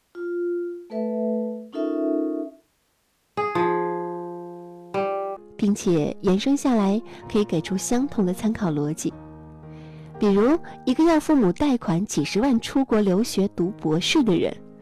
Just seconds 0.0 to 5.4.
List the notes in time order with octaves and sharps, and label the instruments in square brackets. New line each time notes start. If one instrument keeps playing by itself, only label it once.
[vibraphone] F4
A3 A4 B4 E5
C#4 D#4 F4 A4 A#4 E5
[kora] G#4
F3
G3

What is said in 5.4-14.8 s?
并且延伸下来可以给出相同的参考逻辑。比如一个要父母贷款几十万出国留学读博士的人，